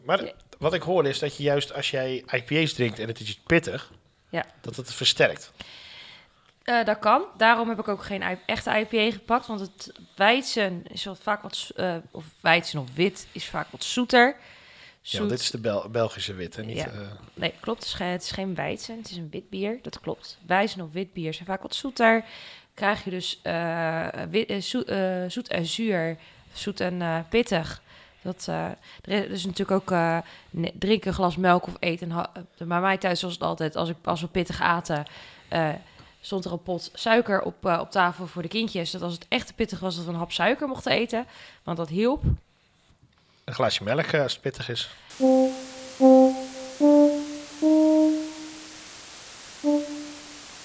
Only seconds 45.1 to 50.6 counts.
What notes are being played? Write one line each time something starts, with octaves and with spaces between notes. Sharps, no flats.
C4
C4
D4
D#4
D4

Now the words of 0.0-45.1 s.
Maar Ja. wat ik hoor is dat je juist als jij IPA's drinkt en het is iets pittig, Ja. dat het versterkt. Eh, dat kan. Daarom heb ik ook geen I- echte IPA gepakt. Want het weizen is wel vaak wat... s- eh, of weizen of wit is vaak wat zoeter. Ja, dit is de Bel- Belgische wit, hè? Niet, Ja. eh, Nee, klopt. Het is, geen, het is geen. Het is een wit bier. Dat klopt. Weizen of wit bier zijn vaak wat zoeter. Krijg je dus eh, wit, eh, zoet, zoet en zuur. Zoet en pittig. Dat, eh, er is natuurlijk ook eh, ne- drink een glas melk of eten. Bij mij thuis was het altijd, als, ik, als we pittig aten, stond er een pot suiker op, op tafel voor de kindjes. Dat als het echt te pittig was, dat we een hap suiker mochten eten. Want dat hielp. Een glaasje melk eh, als het pittig is.